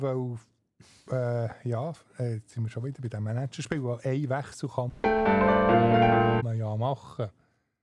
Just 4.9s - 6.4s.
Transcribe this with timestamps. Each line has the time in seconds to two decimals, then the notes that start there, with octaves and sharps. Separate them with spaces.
5.04 A3 G5
5.25 G2 A5
5.41 C5
5.47 G2 D5
5.69 A#2 F5
5.91 A3 F5
6.02 G5
6.12 A#2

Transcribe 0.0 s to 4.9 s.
weil äh, ja, äh, jetzt sind wir schon wieder bei dem Managerspiel, weil ein Wechsel kann